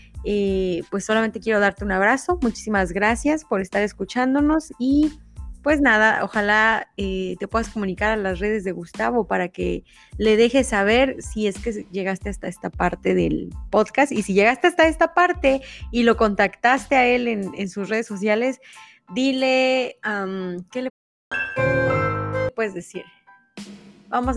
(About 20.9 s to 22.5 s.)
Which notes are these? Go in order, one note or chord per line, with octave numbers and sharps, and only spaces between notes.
G6 G#6 E7
D#1 C#4 C5 D7
G#1 E6
C5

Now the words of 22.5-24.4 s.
puedes decir? Vamos